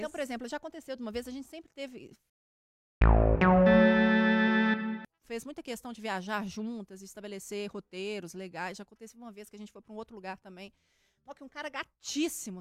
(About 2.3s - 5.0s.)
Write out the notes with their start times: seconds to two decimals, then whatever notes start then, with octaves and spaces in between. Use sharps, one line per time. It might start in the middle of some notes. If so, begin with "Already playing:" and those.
3.01 A1
3.41 F#3
3.66 A3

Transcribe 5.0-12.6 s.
Fez muita questão de viajar juntas, estabelecer roteiros legais. Já aconteceu uma vez que a gente foi para um outro lugar também. Só que um cara gatíssimo.